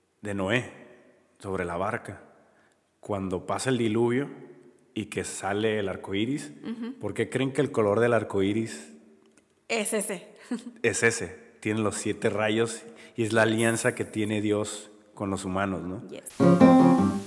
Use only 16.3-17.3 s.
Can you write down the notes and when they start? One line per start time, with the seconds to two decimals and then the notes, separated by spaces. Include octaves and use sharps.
16.40 C#3 F3
16.60 F2 C4
16.79 C#3 F3
16.98 G2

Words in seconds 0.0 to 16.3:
de Noé sobre la barca. Cuando pasa el diluvio, y que sale el arco iris, ¿por qué creen que el color del arco iris es ese? es ese. Tiene los siete rayos y es la alianza que tiene Dios con los humanos, ¿no?